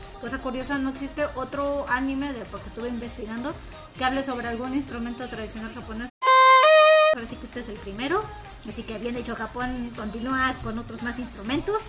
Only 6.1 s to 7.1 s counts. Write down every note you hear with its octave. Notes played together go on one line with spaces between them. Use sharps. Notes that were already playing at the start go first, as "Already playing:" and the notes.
C5
D#5